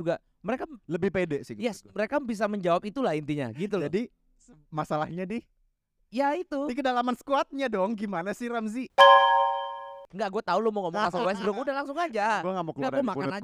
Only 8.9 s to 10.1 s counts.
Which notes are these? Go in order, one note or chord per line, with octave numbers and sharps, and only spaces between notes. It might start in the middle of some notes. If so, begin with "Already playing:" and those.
C#5 G5 A#5 C6 G#6 G7